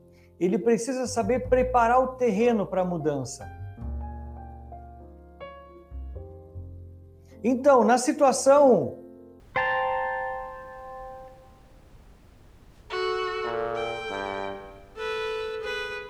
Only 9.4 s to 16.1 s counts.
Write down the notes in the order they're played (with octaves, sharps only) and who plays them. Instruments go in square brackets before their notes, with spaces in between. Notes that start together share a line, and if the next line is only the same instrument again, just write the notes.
[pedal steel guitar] C5 G5 A5 A#5
[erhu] F#4 [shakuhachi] A4
[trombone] A#2
[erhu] G5
[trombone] G2
[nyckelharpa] A4 B4
G#4 B4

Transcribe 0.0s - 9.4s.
Ele precisa saber preparar o terreno para a mudança. Então, na situação